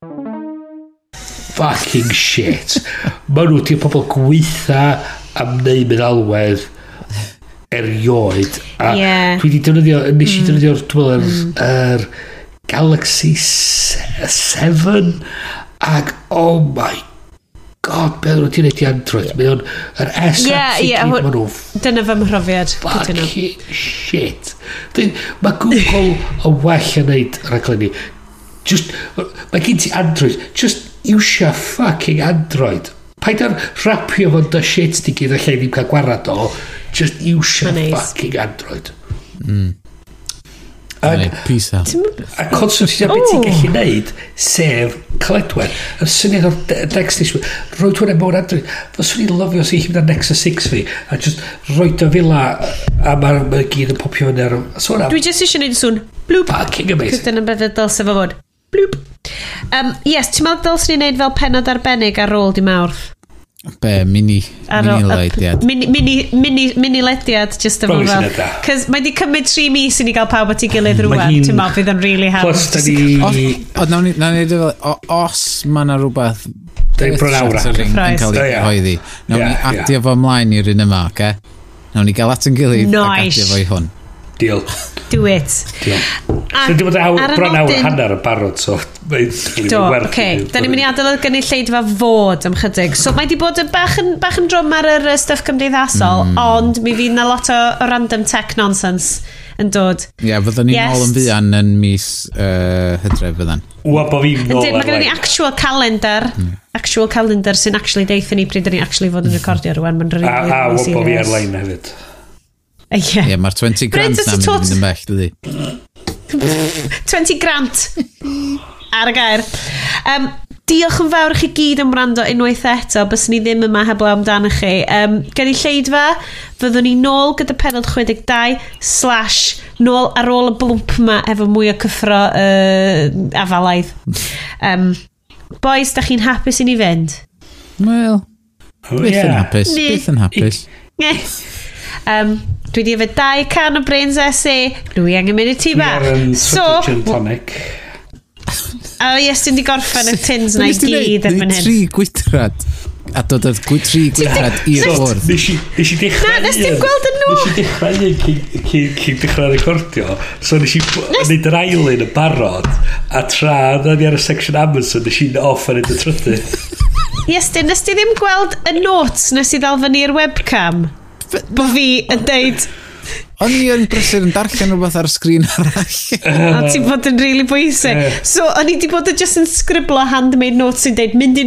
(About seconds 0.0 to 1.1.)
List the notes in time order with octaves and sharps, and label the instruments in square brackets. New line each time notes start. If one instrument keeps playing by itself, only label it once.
[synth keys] E3
D3
C#4
A3
D#4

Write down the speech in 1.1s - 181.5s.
fucking shit. ma nhw ti'n pobl gweitha am neu meddalwedd erioed. A yeah. dwi wedi defnyddio, nes i mm. defnyddio'r, dwi'n meddwl, mm. yr Galaxy 7 ac oh my god, beth nhw ti'n neud i Android? Mae o'n, yr S yeah, yeah, gyd maen nhw... Dyna fy mhrofiad. Fucking shit. Mae Google yn well yn neud rhaglenni. Just, mae gen ti Android. Just iwsio fucking Android. Paid ar rapio fo'n da shit di gyd allai ddim cael gwarad o. Just iwsio fucking Android. Mm. Ag, pisa. A consultio beth ti'n gallu neud, sef cledwen. Yr syniad o'r Nexus, roi hwnna emor Android. Fyswn i'n lyfio sy'n hymna Nexus 6 fi, a just roi dy fila, a mae'r gyd yn popio yn ar... Dwi jyst eisiau neud sŵn Bloop. Fucking amazing. Cys dyna beth ydol sef o fod. Bloop. Um, yes, ti'n meddwl dylsyn ni'n neud fel penod arbennig ar ôl di mawrth? Be, mini, ar mini lediad. Mini, mini, mini, mini lediad, just efo fel. Cos mae di cymryd 3 mis i ni gael pawb at ei gilydd rwan. Ti'n meddwl fydd yn really hard. Plus, da ni... O, nawn ni, nawn ni, fel, os mae yna rhywbeth... Da ni bron awra. ...yn cael ei hoeddi. Nawn ni adio fo ymlaen i'r un yma, oce? Nawn ni gael at yn gilydd ac adio fo i hwn. Deal. Do it. Deal. Dwi'n dweud awr, bron awr hanner yn barod, so mae'n werth. Okay. Da ni'n mynd i adael y gynulleidfa fod am chydig. So mae di bod yn bach yn, bach yn drwm ar yr stuff cymdeithasol, mm. ond mi fydd na lot o random tech nonsense yn dod. Ie, yeah, fyddwn ni'n yes. ôl yn fuan yn mis uh, hydref fyddan. Wa, bo fi'n ôl. Mae gen ni actual calendar, mm. actual calendar sy'n actually deithio ni pryd ni actually fod yn recordio rwan. Mae'n rhywun. A, a, wa, bo fi ar-lein hefyd. Ie, yeah, mae'r 20 grand na'n mynd yn bell, dydi. 20 grant ar y gair. Um, diolch yn fawr chi gyd am wrando unwaith eto, bys ni ddim yma heblaw amdano chi. Um, gen i lleidfa, fyddwn ni nôl gyda penod 62 slash nôl ar ôl y blwmp yma efo mwy o cyffro uh, afalaidd. Um, boys, da chi'n hapus i ni fynd? Wel, oh, byth yeah. yn hapus, byth yn hapus. Um, dwi wedi yfed 2 can o Brains essay. dwi angen mynd i ti ba. So, tonic. A yes, dwi'n di gorffen y tins na i gyd erbyn hyn. Tri gwydrad. A dod oedd gwy tri gwydrad i'r wrth. Nes i dechrau... Na, nes ti'n gweld yn nhw. Nes i dechrau un cyn dechrau recordio. So nes i wneud yr ailyn yn barod. A tra, na ni ar y section Amazon, nes i'n off yn y trydydd. Yes, nes ti ddim gweld y notes nes i ddal fyny i'r webcam? bo fi yn deud... O'n i yn brysur yn darllen rhywbeth ar y sgrin arall. a ti bod yn really bwysig. Yeah. So, o'n i di bod yn just yn sgriblo handmade notes sy'n deud mynd i